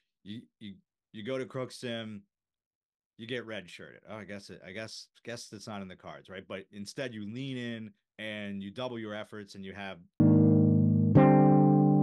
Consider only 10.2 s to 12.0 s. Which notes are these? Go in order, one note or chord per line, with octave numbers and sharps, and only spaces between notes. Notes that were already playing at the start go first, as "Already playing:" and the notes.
Already playing: G#2 D#3 A#3 D4
D3 G3 C4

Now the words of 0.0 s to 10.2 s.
you you you go to Crookston, you get redshirted. Oh, I guess it, I guess guess it's not in the cards, right? But instead you lean in and you double your efforts and you have